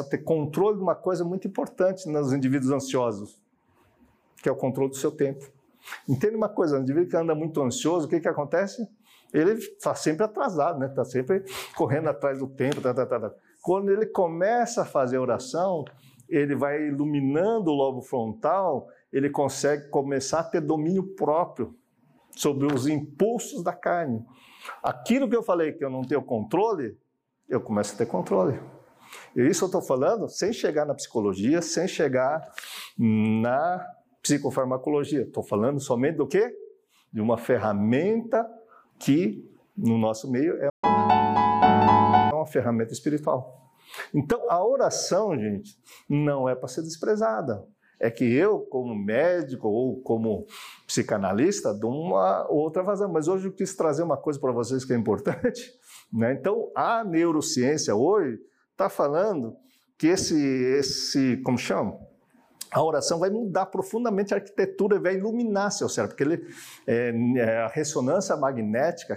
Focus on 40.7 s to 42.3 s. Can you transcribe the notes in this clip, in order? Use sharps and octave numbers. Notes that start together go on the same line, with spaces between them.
G#2 F#3 A3 G#5 B5
F#5 A5
G#5 B5
G#2 F#3 A3 F#5 A5
A5
G#5 B5
F#5 A5